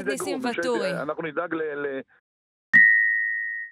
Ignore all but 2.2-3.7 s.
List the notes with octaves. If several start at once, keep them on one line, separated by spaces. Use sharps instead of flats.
A#6 B6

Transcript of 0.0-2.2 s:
ניסים ואטורי. אנחנו נדאג ל- ל-